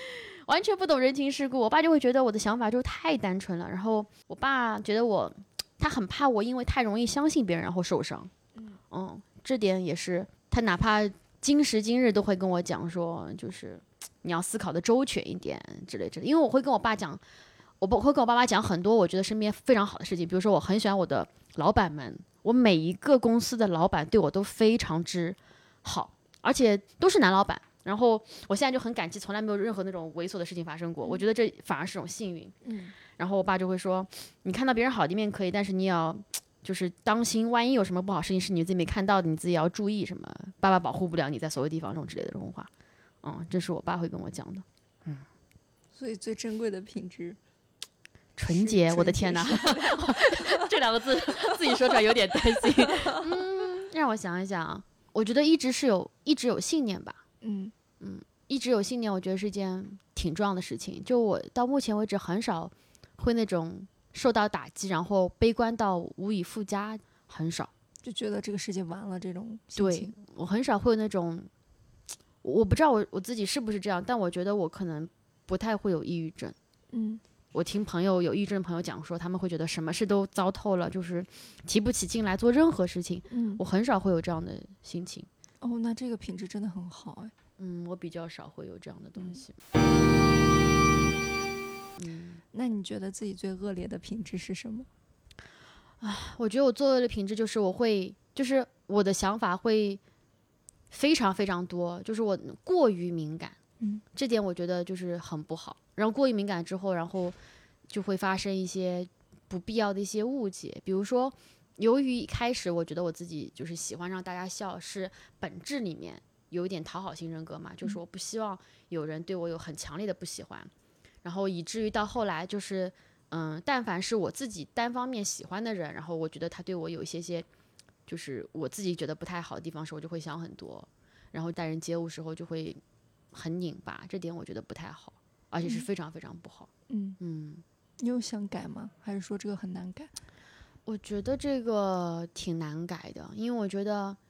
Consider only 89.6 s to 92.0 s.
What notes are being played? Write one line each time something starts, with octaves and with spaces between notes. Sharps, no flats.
C#2 A#2 D#3 G4 D6